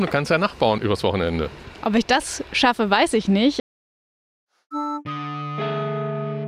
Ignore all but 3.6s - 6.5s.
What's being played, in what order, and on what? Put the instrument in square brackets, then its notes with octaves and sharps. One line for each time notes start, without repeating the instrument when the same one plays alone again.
[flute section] D4 E6
[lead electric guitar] D3 [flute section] D#6
[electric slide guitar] A3 G#4 E5